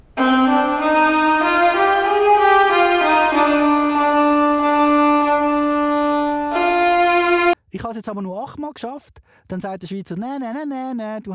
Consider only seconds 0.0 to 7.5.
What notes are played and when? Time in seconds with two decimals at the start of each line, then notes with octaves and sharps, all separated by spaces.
0.17 C4
0.49 D4
0.80 D#4
1.43 F4
1.76 G4
2.07 G#4
2.39 G4
2.71 F4
3.03 D#4
3.34 D4
3.97 D4
4.61 D4
5.24 D4
6.52 F4